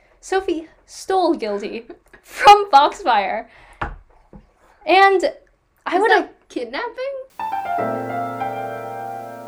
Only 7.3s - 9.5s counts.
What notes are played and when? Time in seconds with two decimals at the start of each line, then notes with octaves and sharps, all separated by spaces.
7.39 A5
7.52 G5
7.65 F5
7.78 A#2 A3 C4 E5
8.09 F5
8.40 G5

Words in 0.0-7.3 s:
Sophie stole Gildy from Foxfire, and I Is would have kidnapping?